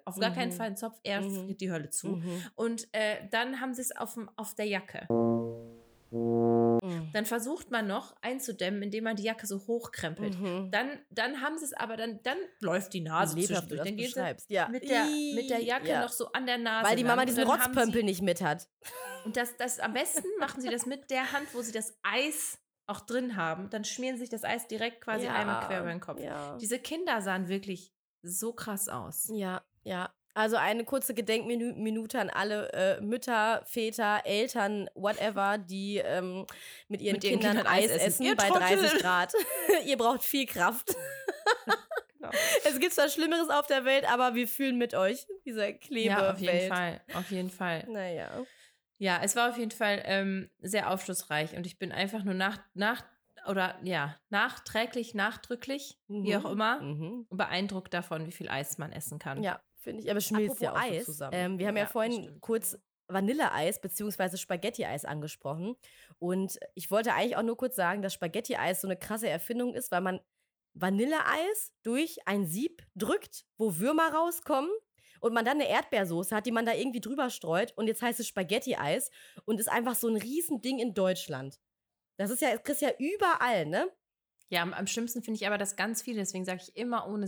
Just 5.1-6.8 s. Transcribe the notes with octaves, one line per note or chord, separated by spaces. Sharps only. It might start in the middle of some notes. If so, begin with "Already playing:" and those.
Already playing: A#2
A#2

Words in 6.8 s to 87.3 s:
Mhm. Dann versucht man noch einzudämmen, indem man die Jacke so hochkrempelt. Mhm. Dann, dann haben sie es aber, dann, dann läuft die Nase Lebhaft zwischendurch. Dann gehen sie. Ja. mit der, mit der Jacke Ja. noch so an der Nase. Weil die. Mama diesen Rotzpömpel nicht mit hat. Sie, und das, das am besten machen sie das mit der Hand, wo sie das Eis auch drin haben. Dann schmieren sie sich das Eis direkt quasi ja. einmal quer über den Kopf. Ja. Diese Kinder sahen wirklich so krass aus. Ja, ja. Also eine kurze Gedenkminute an alle äh, Mütter, Väter, Eltern, whatever, die ähm, mit ihren Mit ihren Kindern, Kindern Eis essen. essen, bei Trottel! 30 Grad. Ihr braucht viel Kraft. Genau. Es gibt zwar Schlimmeres auf der Welt, aber wir fühlen mit euch, dieser Klebewelt. Ja, auf jeden Fall. Auf jeden Fall. Naja. Ja, es war auf jeden Fall ähm, sehr aufschlussreich und ich bin einfach nur nach, nach oder ja, nachträglich, nachdrücklich, wie Mhm. auch immer, Mhm. beeindruckt davon, wie viel Eis man essen kann. Ja, finde ich. Aber es schmilzt ja auch Apropos so Eis, zusammen. Ähm, wir haben ja, ja, vorhin stimmt. kurz Vanilleeis bzw. Spaghetti-Eis angesprochen. Und ich wollte eigentlich auch nur kurz sagen, dass Spaghetti-Eis so eine krasse Erfindung ist, weil man Vanilleeis durch ein Sieb drückt, wo Würmer rauskommen und man dann eine Erdbeersoße hat, die man da irgendwie drüber streut und jetzt heißt es Spaghetti-Eis und ist einfach so ein Riesending in Deutschland. Das ist ja, das kriegst ja überall, ne? Ja, am, am schlimmsten finde ich aber, dass ganz viele, deswegen sage ich immer ohne